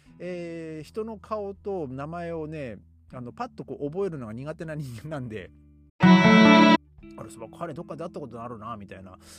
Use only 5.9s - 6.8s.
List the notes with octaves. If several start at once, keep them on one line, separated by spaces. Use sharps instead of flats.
F#3 E4
A3
D4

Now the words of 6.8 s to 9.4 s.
あれ、そば彼どっかで会ったことあるな、みたいな。